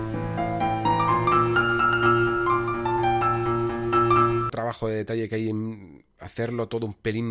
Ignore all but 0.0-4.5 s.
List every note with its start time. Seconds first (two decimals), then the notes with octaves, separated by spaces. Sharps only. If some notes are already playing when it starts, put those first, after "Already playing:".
Already playing: A2
0.14 E3
0.37 A2 F5
0.60 A2 G5
0.85 E3 A#5
1.00 D6
1.08 A#2 C6
1.27 D6
1.31 A#2 E6
1.56 A#2 F6
1.79 A#2 E6
1.93 F6
2.02 A#2 E6
2.27 A#2
2.46 C6
2.50 A#2 D6
2.68 D6
2.74 A#2
2.85 A5
2.98 A#2
3.03 G5
3.21 A#2 E6
3.45 A#2
3.69 A#2
3.92 A#2 E6
4.11 D6
4.16 A#2 E6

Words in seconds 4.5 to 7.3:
trabajo de detalle que hay en hacerlo todo un pelín